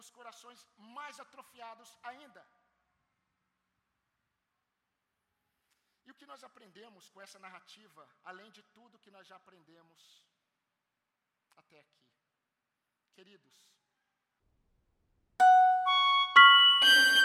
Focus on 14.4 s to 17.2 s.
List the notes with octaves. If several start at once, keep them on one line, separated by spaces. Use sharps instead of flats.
F#5
C#6
C#6 F6 B6 F#7
G6